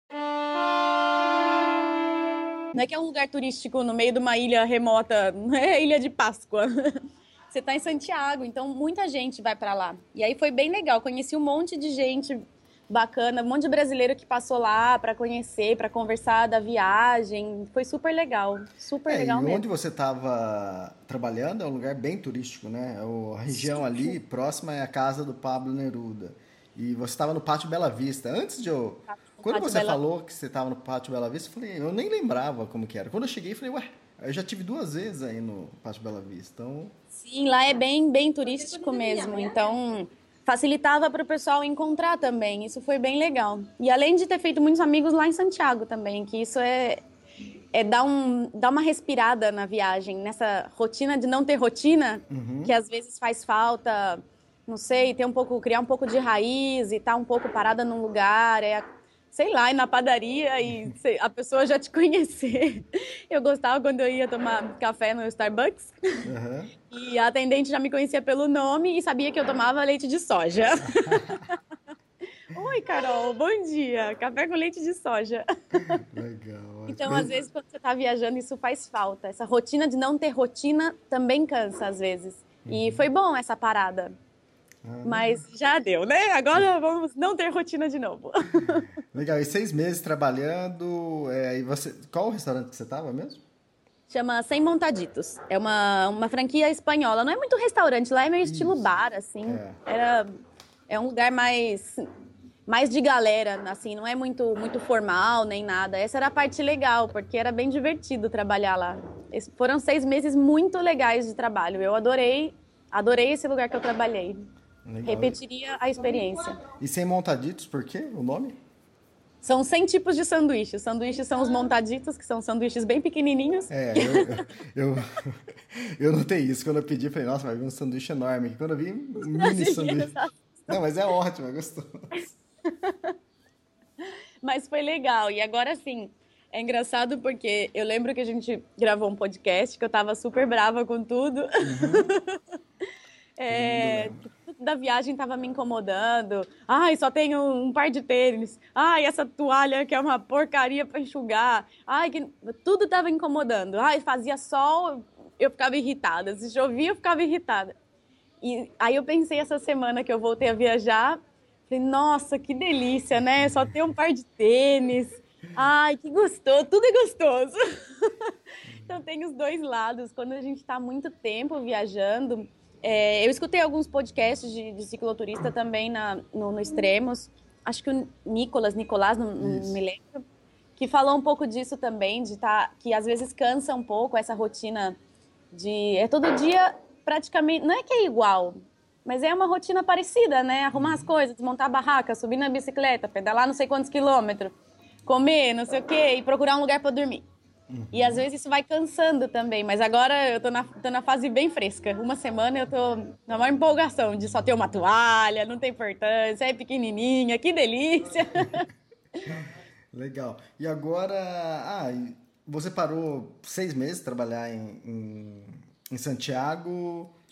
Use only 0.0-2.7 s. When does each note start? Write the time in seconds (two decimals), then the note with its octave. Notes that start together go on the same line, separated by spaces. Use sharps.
0.13 D4
0.55 F4
1.22 E4